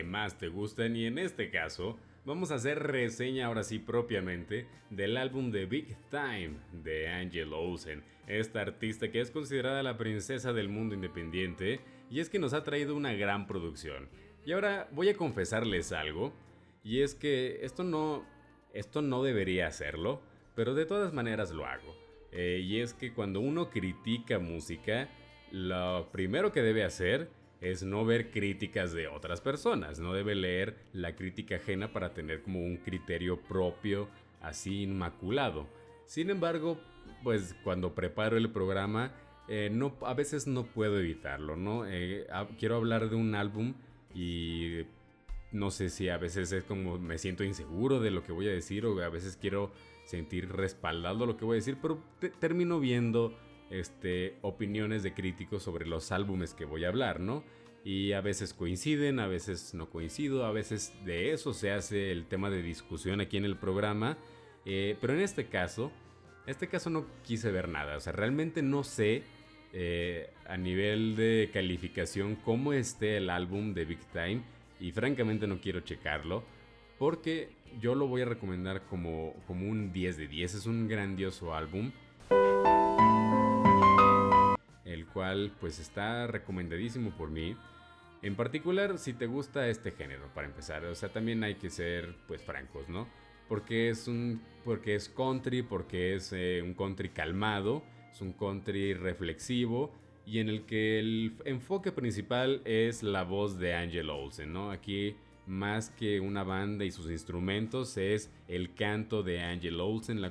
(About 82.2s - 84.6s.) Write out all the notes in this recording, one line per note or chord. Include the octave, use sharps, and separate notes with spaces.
G3 B4
E4 A5
A2 B5
C4
G2 B5
C6
B3 D#6
B5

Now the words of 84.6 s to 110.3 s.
el cual pues está recomendadísimo por mí. En particular si te gusta este género, para empezar. O sea, también hay que ser pues francos, ¿no? Porque es un porque es country, porque es eh, un country calmado, es un country reflexivo y en el que el enfoque principal es la voz de Angel Olsen, ¿no? Aquí más que una banda y sus instrumentos es el canto de Angel Olsen, la